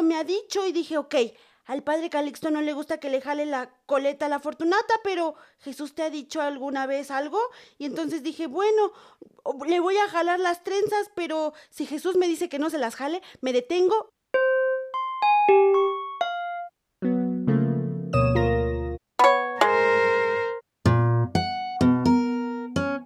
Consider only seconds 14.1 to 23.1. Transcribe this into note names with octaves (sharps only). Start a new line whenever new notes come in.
C5
C6
G#5
G4
C#6
F5
F#3 B3
C#3 F3 A3 A#3
D2 B2 A#3 C#5 D#6 E7
D2 F4 A#4 A#6
B3 C#5
G#3 A#4 C5
A#2
F#5
B2
A#4
C#4